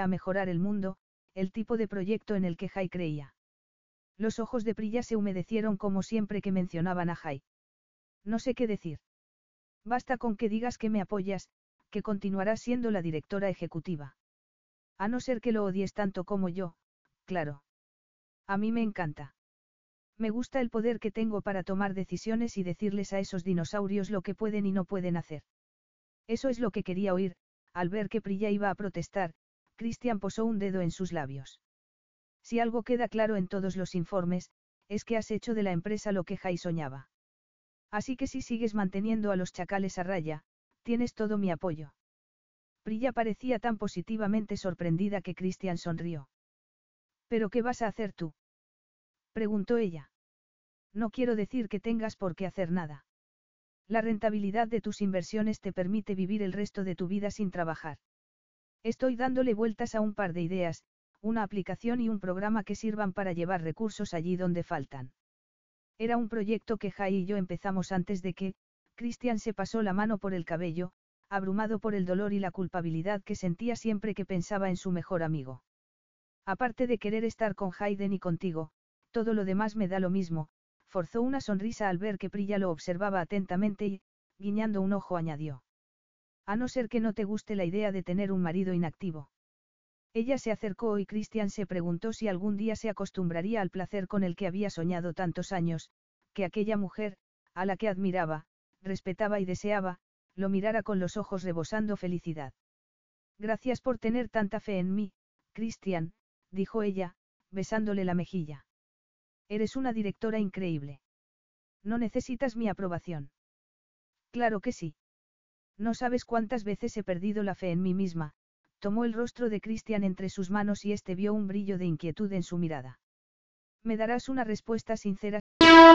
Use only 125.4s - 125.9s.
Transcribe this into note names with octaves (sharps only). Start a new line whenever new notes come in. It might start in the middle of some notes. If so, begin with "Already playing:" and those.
E4